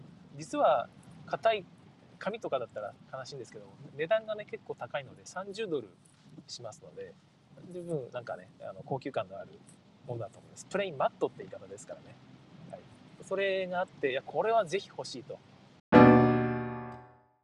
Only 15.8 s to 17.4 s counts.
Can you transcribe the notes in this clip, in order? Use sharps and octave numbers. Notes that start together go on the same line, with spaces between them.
D#2 B2 D4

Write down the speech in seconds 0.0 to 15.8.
実は硬い 紙とかだったら悲しいんですけど値段がね結構高いので30ドル しますので十分なんかねあの高級感のあるものだと思います。プレイマットって言い方ですからね、それがあっていやこれはぜひ欲しいと。